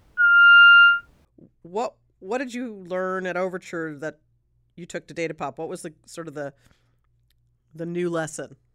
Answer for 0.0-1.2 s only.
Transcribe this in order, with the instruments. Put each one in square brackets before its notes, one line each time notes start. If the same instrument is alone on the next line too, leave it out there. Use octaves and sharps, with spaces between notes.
[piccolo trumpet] F6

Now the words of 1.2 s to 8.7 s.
What what did you learn at Overture that you took to Datapop? What was the sort of the the new lesson